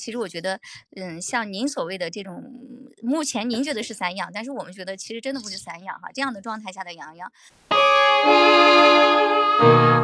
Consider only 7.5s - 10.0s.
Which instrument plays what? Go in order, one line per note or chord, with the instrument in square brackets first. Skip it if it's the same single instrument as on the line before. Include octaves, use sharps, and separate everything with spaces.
[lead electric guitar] G#4 [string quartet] C#5 D6
[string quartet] D4 F4
B2 D#3 A#3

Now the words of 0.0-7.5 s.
其实我觉得，嗯，像您所谓的这种，目前您觉得是散养，但是我们觉得其实真的不是散养哈。这样的状态下的洋洋，